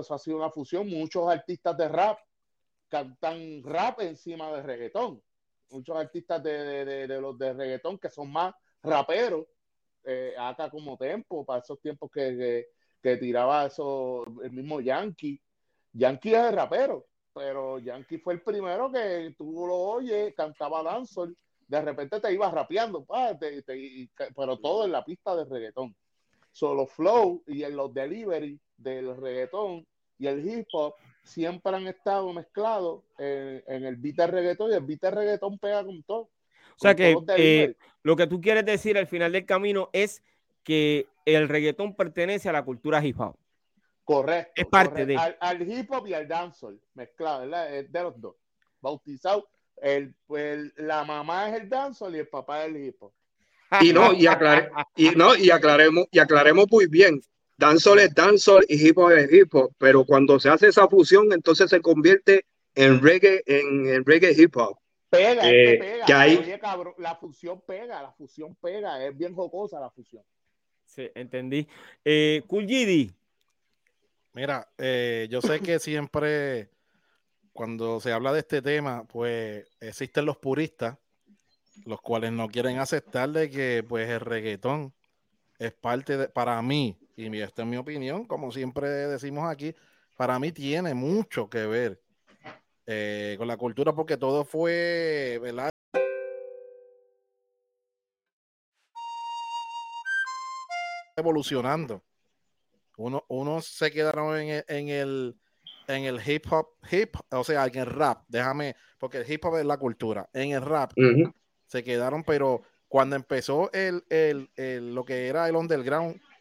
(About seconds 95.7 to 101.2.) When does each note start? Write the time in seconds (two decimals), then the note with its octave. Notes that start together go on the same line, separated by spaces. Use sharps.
95.94 G4 B4 C5 G5
98.95 A#5
100.05 G6
100.26 C6
100.69 F5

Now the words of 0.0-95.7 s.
Eso ha sido una fusión. Muchos artistas de rap cantan rap encima de reggaetón. Muchos artistas de, los de reggaetón que son más raperos, eh, como Tempo, para esos tiempos que, tiraba eso, el mismo Yankee. Yankee es el rapero, pero Yankee fue el primero que tú lo oyes, cantaba dancehall, de repente te ibas rapeando, pero todo en la pista de reggaetón. Solo flow y en los delivery del reggaetón y el hip hop siempre han estado mezclados en, el beat de reggaetón y el beat de reggaetón pega con todo. O sea que eh, lo que tú quieres decir al final del camino es que el reggaetón pertenece a la cultura hip hop. Correcto. Es parte de. Al, hip hop y al dancehall, mezclado, ¿verdad? de los dos. Bautizado. El, pues, la mamá es el dancehall y el papá es el hip hop. Y no, y, y, no, y aclaremos, y aclaremos muy bien dancehall es dancehall y hip hop es hip hop, pero cuando se hace esa fusión, entonces se convierte en reggae, en, reggae hip hop. Pega, eh, pega. Que Oye, cabrón, la fusión pega, la fusión pega, es bien jocosa la fusión. Sí, entendí. Eh, GD. Mira, eh, yo sé que siempre cuando se habla de este tema, pues existen los puristas, los cuales no quieren aceptar de que pues el reggaetón es parte de, para mí, y esta es mi opinión, como siempre decimos aquí, para mí tiene mucho que ver eh, con la cultura porque todo fue ¿verdad?